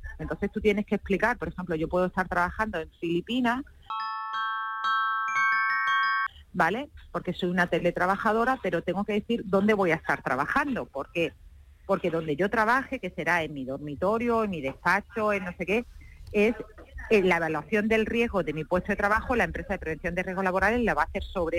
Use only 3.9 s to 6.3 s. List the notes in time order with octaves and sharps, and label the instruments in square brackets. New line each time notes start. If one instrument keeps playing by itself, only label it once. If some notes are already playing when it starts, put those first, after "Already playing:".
Already playing: [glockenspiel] A5 C#6 E6
A6
C#6 E6 G6
C#6 E6 G6
D7
C#6 G6 C#7
A6
A#6
C#6 G6
A6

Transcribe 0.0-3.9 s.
Entonces tú tienes que explicar, por ejemplo, yo puedo estar trabajando en Filipinas,